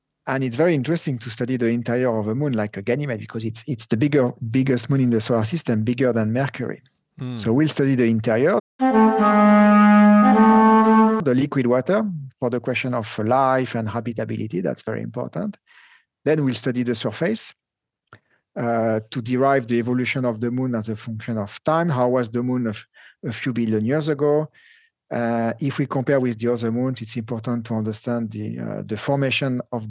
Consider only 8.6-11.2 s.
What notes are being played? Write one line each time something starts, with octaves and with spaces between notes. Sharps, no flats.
C4
A3
G#3
C4
A3
A3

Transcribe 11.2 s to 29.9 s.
the liquid water for the question of life and habitability. That's very important. Then we'll study the surface uh, to derive the evolution of the moon as a function of time. How was the moon a few billion years ago? Uh, if we compare with the other moons, it's important to understand the, uh, the formation of